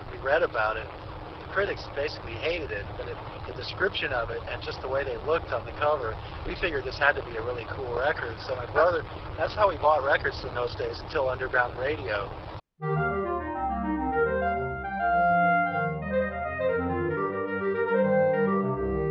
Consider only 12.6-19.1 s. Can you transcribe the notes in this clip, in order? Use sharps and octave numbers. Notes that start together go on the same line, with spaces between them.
D#3 G4
D#2 F5
G3 G4
D#2 F4
A#2 D#4
C2 C4
G3 A#3
C2 D#4
D#3 C4
D#2 A#4
G3 C5
D#2 F5
C3 F5
C2
G3 G5
C2 F5
F3
G2
G2
F3
G5
D#3 F5
D#2
G3 D#5
D#2 C5
D#5
C3 F5
F2 D#5
F3 C5
A#4
F2
C4
D#3 F4
G2
A#4
G3 G4
G2 A#4
G3 A#4
G2 G4
G2 A#4
A#4
G3 C5
D#3 C5
G2
G3 A#4
G2 G4
C3
C2 G4
D#3